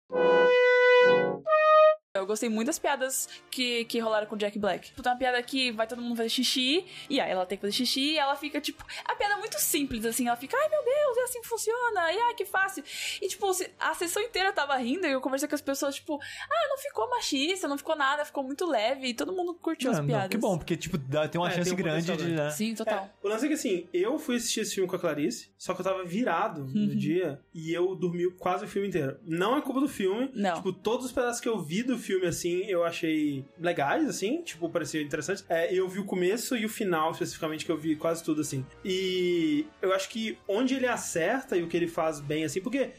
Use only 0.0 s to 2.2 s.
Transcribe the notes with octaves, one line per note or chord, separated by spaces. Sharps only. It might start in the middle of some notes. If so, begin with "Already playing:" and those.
F#2 F3 G#3 B4
D#2 C#3 F#3 A#3 C#4
D#5